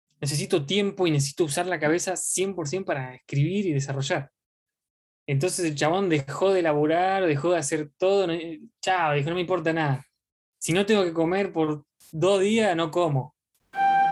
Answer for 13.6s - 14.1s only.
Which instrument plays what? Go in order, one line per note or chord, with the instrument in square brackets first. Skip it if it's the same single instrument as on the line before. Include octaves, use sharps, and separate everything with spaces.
[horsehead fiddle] G5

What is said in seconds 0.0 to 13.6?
necesito tiempo y necesito usar la cabeza 100% para escribir y desarrollar. Entonces el chabón dejó de elaborar, dejó de hacer todo, chao, dijo, no me importa nada. Si no tengo que comer por dos días, no como,